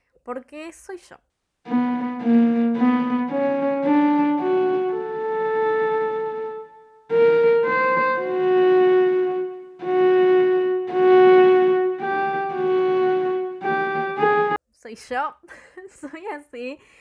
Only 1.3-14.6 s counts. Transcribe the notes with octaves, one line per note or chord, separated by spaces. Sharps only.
B3
A#3
B3
C#4
D4
F#4
A4
A#4
C5
F#4
F#4
F#4
G4
F#4
G4
G#4